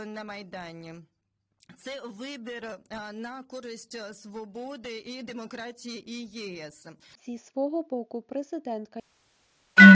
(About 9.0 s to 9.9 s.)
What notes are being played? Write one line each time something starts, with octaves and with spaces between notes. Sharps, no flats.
G3 F#6 B6